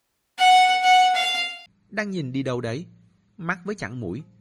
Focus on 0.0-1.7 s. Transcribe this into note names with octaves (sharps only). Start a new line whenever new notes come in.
F#5
F#5
F5